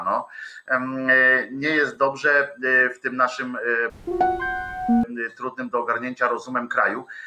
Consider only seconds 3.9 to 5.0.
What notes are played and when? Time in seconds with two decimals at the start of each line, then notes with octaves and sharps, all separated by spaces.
4.07 F4 F#4
4.21 F#5
4.39 C6 G6
4.88 A#3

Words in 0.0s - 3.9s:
no. Em, y, Nie jest dobrze y, w tym naszym